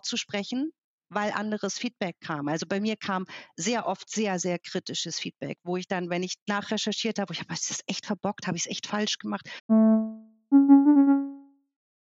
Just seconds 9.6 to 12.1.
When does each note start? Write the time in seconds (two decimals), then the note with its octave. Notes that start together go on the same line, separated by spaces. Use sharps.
9.69 A3
10.52 C#4
10.68 C#4
10.85 D4
10.96 C#4
11.07 C#4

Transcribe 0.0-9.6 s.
zu sprechen, weil anderes Feedback kam. Also bei mir kam sehr oft sehr, sehr kritisches Feedback, wo ich dann, wenn ich nachrecherchiert habe, wo ich habe, ist das echt verbockt, habe ich es echt falsch gemacht